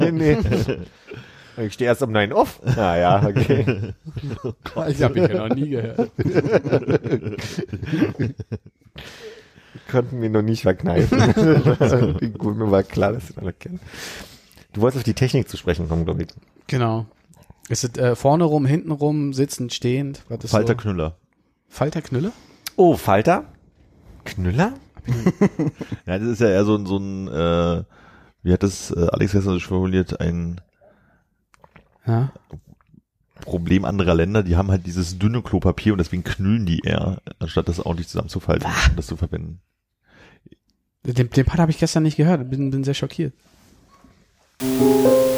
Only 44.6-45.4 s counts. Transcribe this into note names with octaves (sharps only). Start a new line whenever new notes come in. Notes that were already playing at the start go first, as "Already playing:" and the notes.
Already playing: C3
C3 G#4
C3 C5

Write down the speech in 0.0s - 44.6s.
Nee, nee. Ich stehe erst um neun auf. Ah ja, okay. Ich habe ich ja noch nie gehört. Konnten wir noch nicht verkneifen. Gut, mir war klar, dass du alle kennen. Du wolltest auf die Technik zu sprechen kommen, glaube ich. Genau. Ist es äh, vorne rum, hinten rum, sitzend, stehend? Was ist Falter so? Knüller. Falter Knülle? Oh, Falter? Knüller? Ja, das ist ja eher so ein, so ein äh, wie hat das äh, Alex gestern so formuliert, ein Ja. Problem anderer Länder, die haben halt dieses dünne Klopapier und deswegen knüllen die eher, anstatt das ordentlich zusammenzufalten und das zu verbinden. Den, den Part habe ich gestern nicht gehört. Bin, bin sehr schockiert.